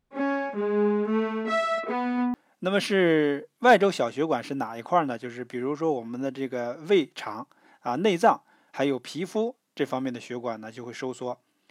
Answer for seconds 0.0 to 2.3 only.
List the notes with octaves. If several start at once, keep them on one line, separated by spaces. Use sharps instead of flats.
C#4
G#3
A3
E5
B3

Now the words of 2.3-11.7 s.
那么是外周小血管是哪一块呢？就是比如说我们的这个胃肠啊、内脏还有皮肤这方面的血管呢就会收缩，